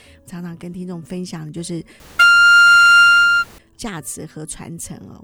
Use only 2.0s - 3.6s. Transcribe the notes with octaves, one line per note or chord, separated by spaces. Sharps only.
F6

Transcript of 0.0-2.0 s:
常常跟听众分享就是